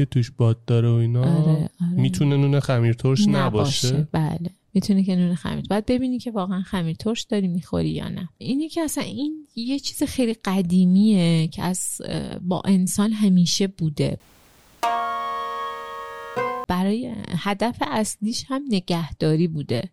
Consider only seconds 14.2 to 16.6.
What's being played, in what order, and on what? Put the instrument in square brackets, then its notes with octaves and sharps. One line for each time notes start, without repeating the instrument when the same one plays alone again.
[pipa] A#3 [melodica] A#4 C#5 D#5 [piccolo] C#6
[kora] B3 C5 [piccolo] C6